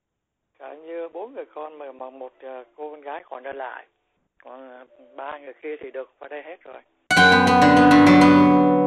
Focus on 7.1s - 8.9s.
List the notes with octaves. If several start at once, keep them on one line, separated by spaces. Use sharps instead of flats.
F#5
F#2 G5
B3
B3
D3
B3
G2
F#3
B3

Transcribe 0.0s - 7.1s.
Cả như bốn người con mà mà một cô con gái còn ở lại. Còn ba người kia thì được qua đây hết rồi